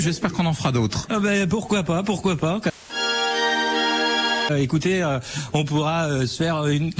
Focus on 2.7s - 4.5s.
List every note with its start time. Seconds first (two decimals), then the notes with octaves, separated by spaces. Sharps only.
2.92 A#3 D#4 G4 F6 G#6
3.33 G6 A#6
3.75 F6 G#6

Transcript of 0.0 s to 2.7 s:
J'espère qu'on en fera d'autres. Ah ben pourquoi pas, pourquoi pas.